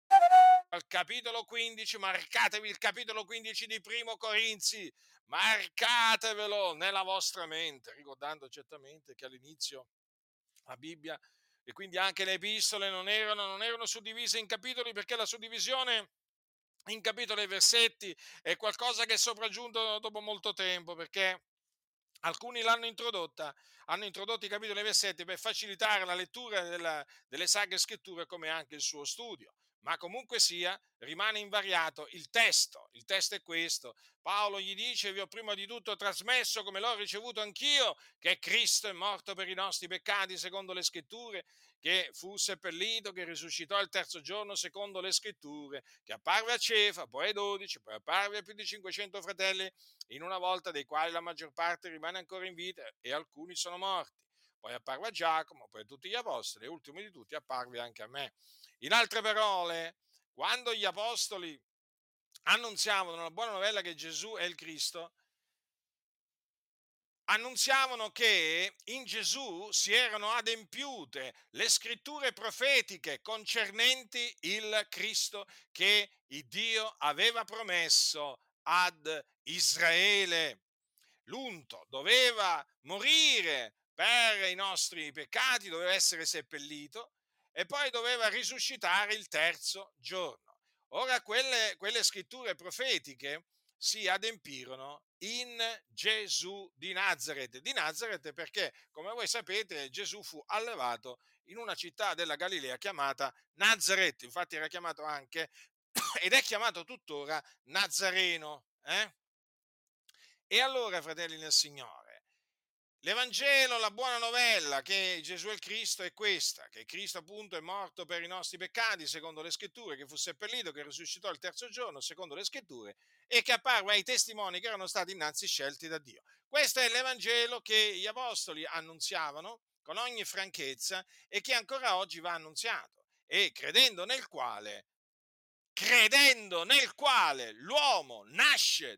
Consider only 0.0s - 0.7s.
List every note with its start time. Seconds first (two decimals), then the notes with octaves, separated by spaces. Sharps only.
0.11 G5
0.20 F5
0.30 F#5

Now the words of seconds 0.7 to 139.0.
al capitolo 15, marcatevi il capitolo 15 di Primo Corinzi, marcatevelo nella vostra mente, ricordando certamente che all'inizio la Bibbia e quindi anche le epistole non erano, non erano suddivise in capitoli perché la suddivisione in capitoli e versetti è qualcosa che è sopraggiunto dopo molto tempo perché alcuni l'hanno introdotta, hanno introdotto i capitoli e versetti per facilitare la lettura della, delle sacre scritture come anche il suo studio ma comunque sia, rimane invariato il testo. Il testo è questo. Paolo gli dice, vi ho prima di tutto trasmesso, come l'ho ricevuto anch'io, che Cristo è morto per i nostri peccati, secondo le scritture, che fu seppellito, che risuscitò il terzo giorno, secondo le scritture, che apparve a Cefa, poi ai dodici, poi apparve a più di 500 fratelli, in una volta dei quali la maggior parte rimane ancora in vita e alcuni sono morti. Poi apparve a Giacomo, poi a tutti gli apostoli e ultimo di tutti apparve anche a me. In altre parole, quando gli apostoli annunziavano la buona novella che Gesù è il Cristo, annunziavano che in Gesù si erano adempiute le scritture profetiche concernenti il Cristo che Dio aveva promesso ad Israele. L'unto doveva morire per i nostri peccati, doveva essere seppellito e poi doveva risuscitare il terzo giorno. Ora quelle, quelle scritture profetiche si adempirono in Gesù di Nazareth. Di Nazareth perché, come voi sapete, Gesù fu allevato in una città della Galilea chiamata Nazareth. Infatti era chiamato anche, ed è chiamato tuttora, Nazareno. Eh? E allora, fratelli nel Signore, L'Evangelo, la buona novella che Gesù è il Cristo è questa, che Cristo appunto è morto per i nostri peccati, secondo le scritture, che fu seppellito, che risuscitò il terzo giorno, secondo le scritture, e che apparve ai testimoni che erano stati innanzi scelti da Dio. Questo è l'Evangelo che gli apostoli annunziavano con ogni franchezza e che ancora oggi va annunziato, e credendo nel quale, credendo nel quale l'uomo nasce